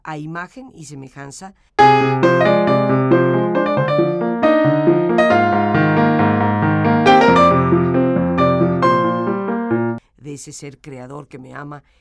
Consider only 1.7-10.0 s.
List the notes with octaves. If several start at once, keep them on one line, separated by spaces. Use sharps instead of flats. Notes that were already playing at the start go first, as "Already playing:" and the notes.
C3 G#4 G#5
C3
F3 C5
D#5
G#3 D5
C3 D5
C3
F3 C5
G#3
D4 C5
D5
D3 C5
D5
F3
A#3
D4 D#4 D#5
D3
F3
A#3
D#5
G#2 F4 F5
G#2
D#3
A#3
G#2
G#2
D#3
A#3
C4 G4 G5
A#4 A#5
F2
D5 D6
C3
F3
C4
F2
C3 D5 D6
F3
A#2 C5 C6
A#2
G3
A#3
A#2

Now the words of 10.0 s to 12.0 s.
de ese ser creador que me ama